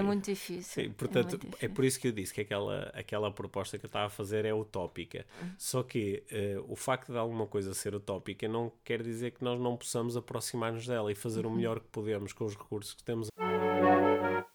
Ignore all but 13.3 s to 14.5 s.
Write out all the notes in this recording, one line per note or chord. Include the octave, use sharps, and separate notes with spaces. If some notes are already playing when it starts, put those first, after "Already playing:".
G2 F#3 A4
A4
F#4
A4
A#4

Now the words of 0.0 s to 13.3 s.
é muito difícil. Sim, portanto, muito é, difícil. por isso que eu disse que aquela, aquela proposta que eu estava a fazer é utópica. Só que eh, o facto de alguma coisa ser utópica não quer dizer que nós não possamos aproximar-nos dela e fazer o melhor que podemos com os recursos que temos